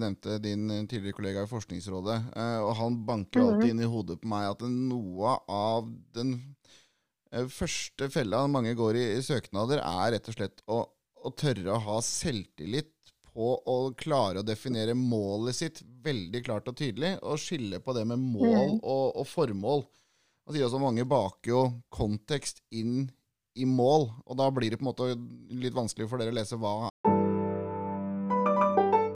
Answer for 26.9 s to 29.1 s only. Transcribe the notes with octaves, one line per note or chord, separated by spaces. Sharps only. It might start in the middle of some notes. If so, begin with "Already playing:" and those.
G2 E3 G3 A4 A5
B4 B5
D5 D6
B5
D5 D6
G4 G5
A4 A5